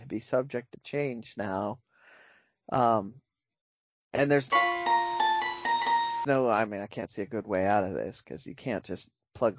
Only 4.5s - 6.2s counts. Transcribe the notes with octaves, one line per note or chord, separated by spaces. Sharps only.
F4 G#4 C#5 B5
A#5
A5
B5
A#5
B5
A#5